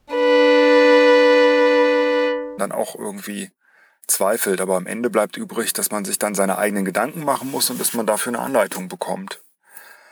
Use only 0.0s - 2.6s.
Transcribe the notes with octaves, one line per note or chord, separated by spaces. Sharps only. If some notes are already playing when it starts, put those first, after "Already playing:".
D4 B4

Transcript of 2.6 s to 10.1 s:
dann auch irgendwie zweifelt. Aber am Ende bleibt übrig, dass man sich dann seine eigenen Gedanken machen muss und dass man dafür eine Anleitung bekommt.